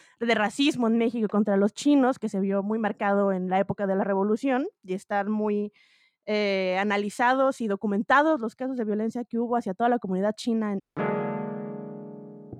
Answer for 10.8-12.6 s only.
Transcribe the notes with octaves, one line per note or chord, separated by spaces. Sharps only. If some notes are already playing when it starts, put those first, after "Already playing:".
D3 E3 F#3 G#3 A#3 D4